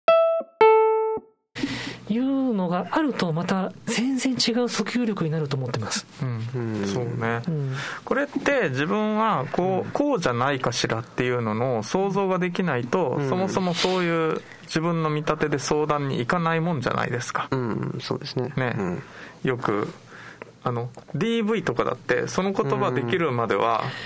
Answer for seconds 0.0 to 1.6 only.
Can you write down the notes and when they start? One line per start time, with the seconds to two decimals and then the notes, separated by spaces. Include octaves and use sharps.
0.08 E5
0.61 A4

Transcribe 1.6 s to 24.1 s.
いうのがあると、また全然違う訴求力になると思ってます。うん、そうね、うん、これって自分はこうこうじゃないかしらっていうのの想像ができないと、うん、そもそもそういう自分の見立てで相談に行かないもんじゃないですか。うん、そうですね。ね、よく あの DV とかだってその言葉できるまでは